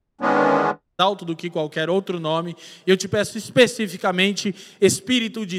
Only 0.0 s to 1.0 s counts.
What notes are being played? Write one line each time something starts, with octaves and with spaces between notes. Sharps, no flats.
D#3 E3 G#3 B3 C#4 D4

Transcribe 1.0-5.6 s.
alto do que qualquer outro nome. Eu te peço especificamente espírito de